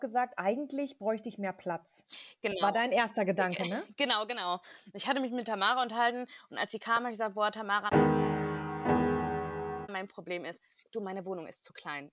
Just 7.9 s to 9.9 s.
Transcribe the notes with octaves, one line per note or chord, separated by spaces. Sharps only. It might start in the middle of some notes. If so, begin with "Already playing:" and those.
E2 D#3 G#3 B3
E2 D#3 G#3 B3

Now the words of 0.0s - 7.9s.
gesagt, eigentlich bräuchte ich mehr Platz. Genau. War dein erster Gedanke, ne? Genau, genau. Ich hatte mich mit Tamara unterhalten und als sie kam, habe ich gesagt, boah, Tamara,